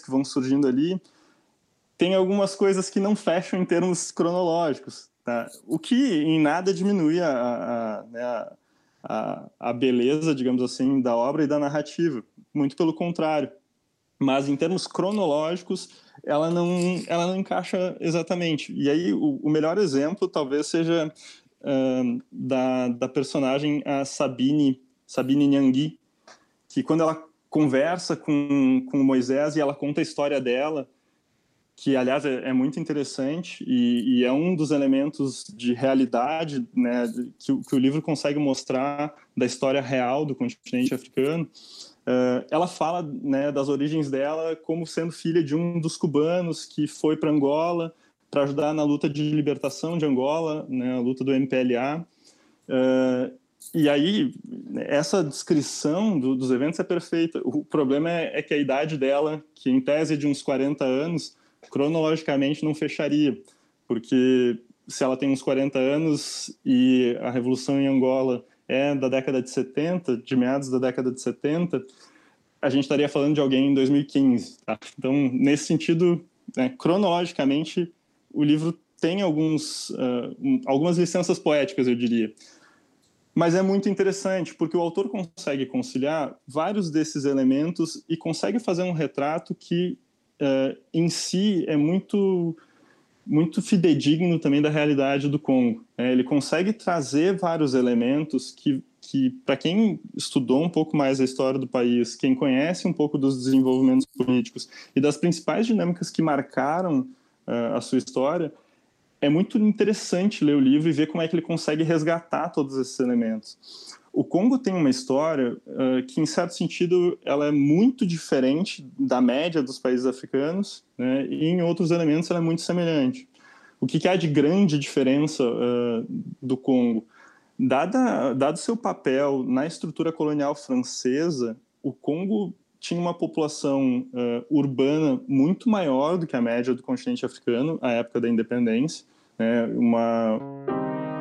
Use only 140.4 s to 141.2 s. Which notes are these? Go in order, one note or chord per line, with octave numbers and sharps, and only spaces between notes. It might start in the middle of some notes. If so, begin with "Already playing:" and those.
Already playing: C#3
D#3 G3 C4 D#4 G4